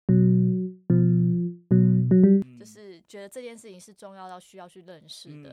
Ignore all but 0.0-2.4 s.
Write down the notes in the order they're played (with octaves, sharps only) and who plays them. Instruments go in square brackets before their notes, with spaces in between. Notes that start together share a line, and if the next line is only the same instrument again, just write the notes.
[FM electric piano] B2 F#3
B2 F3
B2 F#3
F#3
G3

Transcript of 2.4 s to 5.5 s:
就是觉得这件事情是重要到需要去认识的。